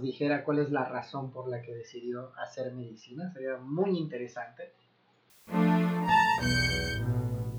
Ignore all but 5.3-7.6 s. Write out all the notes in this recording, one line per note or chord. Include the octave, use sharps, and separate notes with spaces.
F3 A3 D4
A5 A#5
B1 E2 G6 C#7
A1 B2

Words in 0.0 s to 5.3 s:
dijera cuál es la razón por la que decidió hacer medicina. Sería muy interesante.